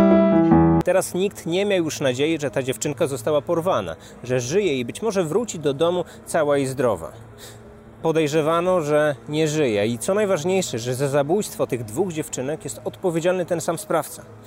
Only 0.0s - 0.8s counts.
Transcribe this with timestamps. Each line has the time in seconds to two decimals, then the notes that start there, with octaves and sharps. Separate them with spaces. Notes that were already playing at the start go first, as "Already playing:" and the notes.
Already playing: G3 E4
0.11 E4
0.32 E3
0.51 E2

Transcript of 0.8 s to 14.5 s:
Teraz nikt nie miał już nadziei, że ta dziewczynka została porwana, że żyje i być może wróci do domu cała i zdrowa podejrzewano, że nie żyje. I co najważniejsze, że za zabójstwo tych dwóch dziewczynek jest odpowiedzialny ten sam sprawca.